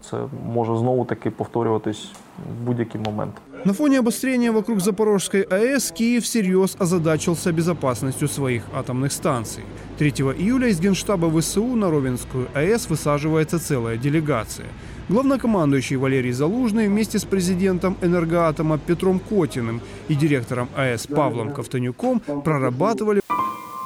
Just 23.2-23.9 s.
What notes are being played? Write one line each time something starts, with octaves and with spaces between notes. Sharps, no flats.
B5 D6
C6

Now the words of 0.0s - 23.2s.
Это может снова таки повторюватись в будь-який момент. На фоне обострения вокруг Запорожской АЭС Киев всерьез озадачился безопасностью своих атомных станций. 3 июля из Генштаба ВСУ на Ровенскую АЭС высаживается целая делегация– Главнокомандующий Валерий Залужный вместе с президентом «Энергоатома» Петром Котиным и директором АЭС Павлом Ковтонюком прорабатывали